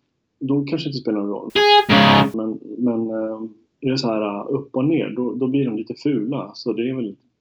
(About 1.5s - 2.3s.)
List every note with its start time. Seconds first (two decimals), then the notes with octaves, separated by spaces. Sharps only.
1.56 G#4
1.90 G#2 C#3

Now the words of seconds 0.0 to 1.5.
då kanske det inte spelar någon roll.